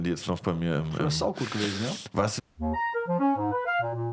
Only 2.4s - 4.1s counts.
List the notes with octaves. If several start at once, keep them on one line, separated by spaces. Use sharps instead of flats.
D#2
A#5
A#4
F3
C#4
G#2
B4
F5
A#2
A#2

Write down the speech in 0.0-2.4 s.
die jetzt noch bei mir im, Das ist im auch gut gewesen, ja. Was